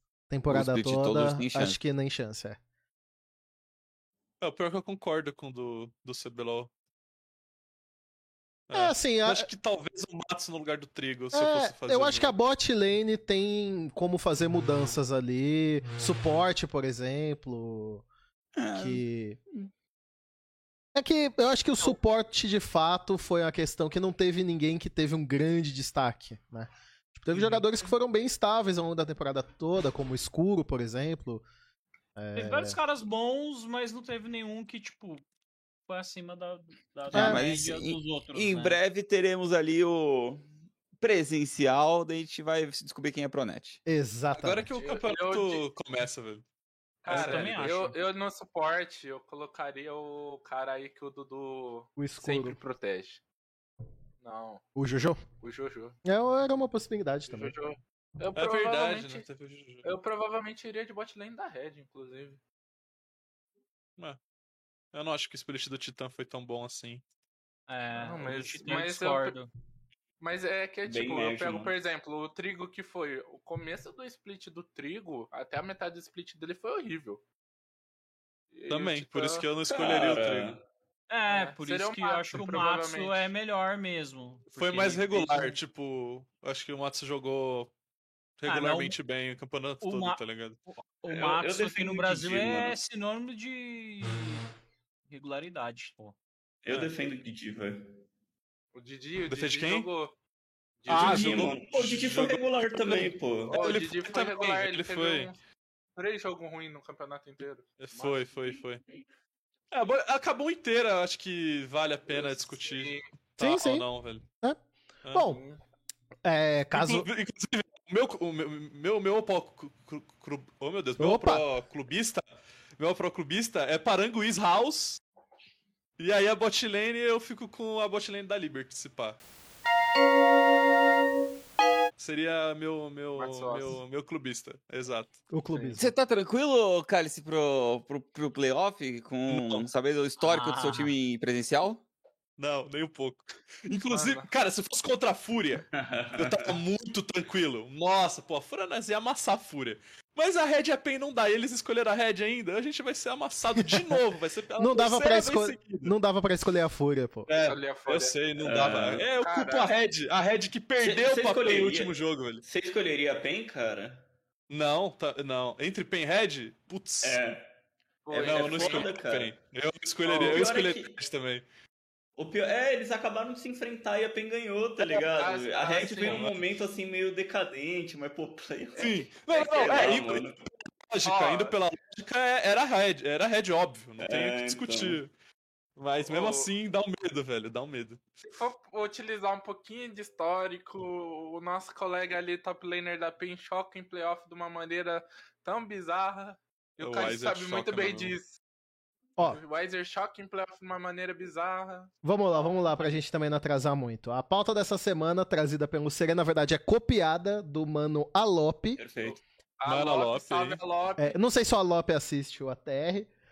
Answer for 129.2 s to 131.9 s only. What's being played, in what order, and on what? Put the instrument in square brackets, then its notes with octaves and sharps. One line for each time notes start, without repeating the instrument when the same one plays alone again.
[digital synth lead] F5 [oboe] A#5
[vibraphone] C#4 B4 C#5
[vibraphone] D#4 B4 F5 [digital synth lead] G#5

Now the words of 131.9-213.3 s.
Seria meu meu meu, meu clubista, exato. O clubismo. Você tá tranquilo, Cálice, pro, pro, pro playoff, com Não. saber o histórico do seu Ah. time presencial? Não, nem um pouco. Inclusive, Mano. cara, se fosse contra a Fúria, eu tava muito tranquilo. Nossa, pô, a Fúria nós ia amassar a Fúria. Mas a Red e a PEN não dá, eles escolheram a Red ainda, a gente vai ser amassado de novo, vai ser pela Não dava, pra terceira esco... vez seguida. não dava pra escolher a Fúria, pô. É, a Fúria. eu sei, não É. dava. É, eu Cara. culpo a Red, a Red que perdeu Cê- cê o papel no escolheria? último jogo, velho. Você escolheria a PEN, cara? Não, tá, não. Entre PEN e Red, putz. É. Pô, É, não, ele eu não escolhi cara. PEN. Eu escolheria, o eu pior é escolheria que- Red também. O pior, é, eles acabaram de se enfrentar e a PEN ganhou, tá ligado? ah, a Red sim. veio num momento assim meio decadente, mas pô, play. Sim. Não, É não, é, lá, indo, mano. lógica, indo pela lógica, é- era Red, era Red, óbvio, não tem o É, que discutir. Mas mesmo Ô. assim, dá um medo, velho, dá um medo. Se for utilizar um pouquinho de histórico, o nosso colega ali, top laner da PEN, choca em playoff de uma maneira tão bizarra. E o, O cara sabe choca muito bem mesmo. disso. Ó, O Weiser choca em playoff de uma maneira bizarra. vamos lá, vamos lá, pra gente também não atrasar muito. A pauta dessa semana, trazida pelo Serena, na verdade, é copiada do mano Alop. Perfeito. Mano, Alop, Alop salve aí. Alop. É, não sei se o Alop assiste o ATR,